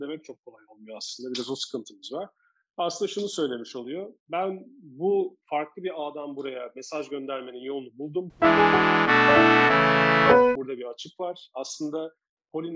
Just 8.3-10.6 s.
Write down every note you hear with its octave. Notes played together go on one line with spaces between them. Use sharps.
E3 G#3 D4 E4 E5
G#4 G#5
F#4 F#5
B2 A3 D4 F#4 A4
D5
E4 E5
C#3 E3 A3 E4
C#5
B3 B4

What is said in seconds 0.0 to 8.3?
demek çok kolay olmuyor aslında. Biraz o sıkıntımız var. Aslında şunu söylemiş oluyor. Ben bu farklı bir ağdan buraya mesaj göndermenin yolunu buldum.